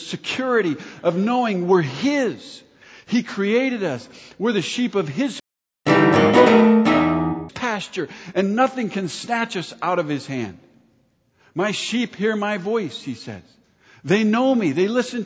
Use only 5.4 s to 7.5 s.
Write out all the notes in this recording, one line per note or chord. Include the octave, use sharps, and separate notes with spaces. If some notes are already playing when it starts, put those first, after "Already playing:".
D3 E3 G3 D#4
F2 G#2 F#3 A#3
B3 D#4 F#4 A4 B4 D#5
A3 A#4 D#5
E2 D#4 D#5 E5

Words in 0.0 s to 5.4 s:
security of knowing we're His. He created us. We're the sheep of His